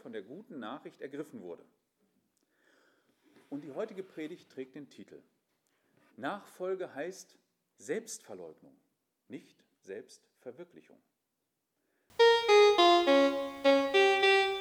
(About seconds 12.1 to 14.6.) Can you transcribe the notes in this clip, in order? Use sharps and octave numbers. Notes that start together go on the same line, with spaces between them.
A#4
G#4
F4
C#4
C#4
G4
G4